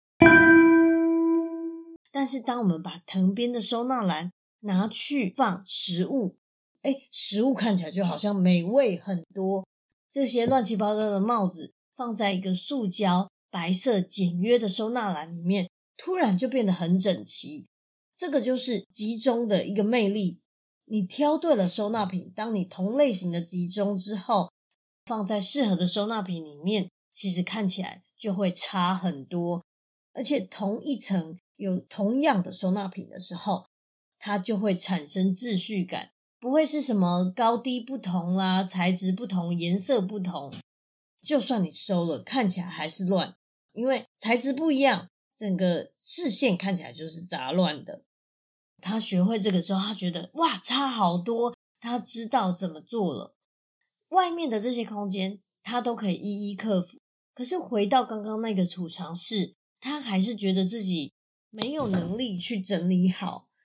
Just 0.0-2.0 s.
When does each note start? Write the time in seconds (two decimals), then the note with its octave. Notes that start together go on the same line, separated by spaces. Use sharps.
0.22 E4 G6